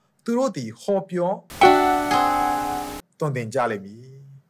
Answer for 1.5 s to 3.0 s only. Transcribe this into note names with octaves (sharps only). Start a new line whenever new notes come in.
D4 F#4 E5 F#5 G5 C#7
C4 G#4